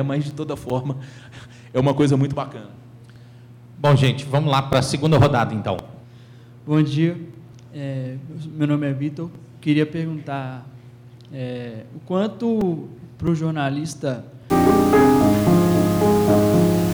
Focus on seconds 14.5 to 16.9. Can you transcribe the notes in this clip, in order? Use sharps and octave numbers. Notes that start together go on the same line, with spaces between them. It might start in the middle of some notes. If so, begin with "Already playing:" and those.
Already playing: F2 F3 D4 D#4 G4
G#3 G4
C3 G#4
G#2
F3
G#2
G#3
G#2
F3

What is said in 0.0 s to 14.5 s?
mas de toda forma é uma coisa muito bacana. Bom, gente, vamos lá para a segunda rodada, então. Bom dia, é, meu nome é Vitor. Queria perguntar é, o quanto para o jornalista